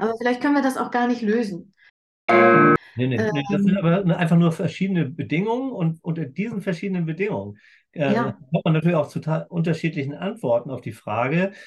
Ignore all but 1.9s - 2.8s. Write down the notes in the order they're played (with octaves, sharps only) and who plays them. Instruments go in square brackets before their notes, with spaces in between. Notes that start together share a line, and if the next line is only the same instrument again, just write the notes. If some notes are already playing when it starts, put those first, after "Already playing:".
[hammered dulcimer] A#2 [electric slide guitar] G#3 C#5 F5
[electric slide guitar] D3 D#3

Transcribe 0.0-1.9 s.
Aber vielleicht können wir das auch gar nicht lösen.